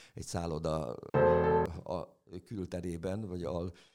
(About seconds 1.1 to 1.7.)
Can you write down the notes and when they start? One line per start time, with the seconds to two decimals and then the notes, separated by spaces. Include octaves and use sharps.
1.14 E1 A4 C5
1.44 A4